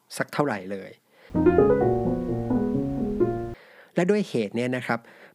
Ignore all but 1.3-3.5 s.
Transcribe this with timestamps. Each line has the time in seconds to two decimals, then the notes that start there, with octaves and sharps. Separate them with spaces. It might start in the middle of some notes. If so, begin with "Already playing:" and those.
1.34 F2 D#4
1.46 F4
1.58 C#3 G#3 G#4
1.70 B4
1.81 A#2 F#4
2.05 F3 B3
2.28 A#2
2.50 G#3 B3
2.74 C#3
2.97 G#3 B3
3.20 A#2 F4